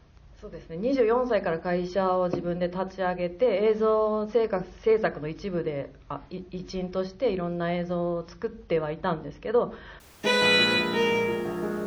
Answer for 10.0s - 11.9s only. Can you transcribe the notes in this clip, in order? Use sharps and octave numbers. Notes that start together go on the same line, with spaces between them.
G#3 B4
A#1
A#2
A#1
G#3 A#4
A#1
A#2
A#1
G#3